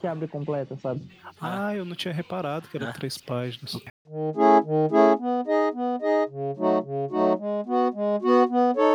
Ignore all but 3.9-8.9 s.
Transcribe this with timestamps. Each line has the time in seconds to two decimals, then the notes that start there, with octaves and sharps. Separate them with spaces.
4.08 D#3
4.35 A3 C#4 E4 G#4
4.64 D#3
4.91 A3 C#4 E4 G#4
5.19 B3
5.47 D#4 G#4 D#5
5.74 B3
6.02 D#4 G#4 D#5
6.29 C#3
6.57 F#3 A3 D#4 F#4
6.83 C#3
7.11 F#3 A3 D#4 F#4
7.39 G#3
7.66 B3 F#4
7.94 G#3
8.22 B3 F#4
8.49 B3
8.76 D#4 A4 C#5